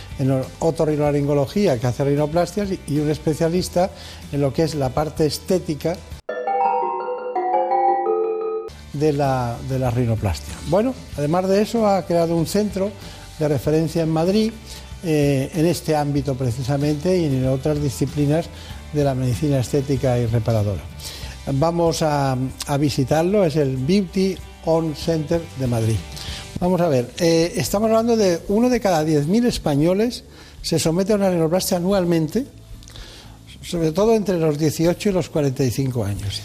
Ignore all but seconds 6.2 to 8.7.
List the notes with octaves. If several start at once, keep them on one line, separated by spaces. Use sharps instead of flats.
B4 D#5
B4 G5
A#5
B4 A5
F#4
B4
B4
F4 F#5
C5 G#5
F4 G5
F4
A4
A4
A4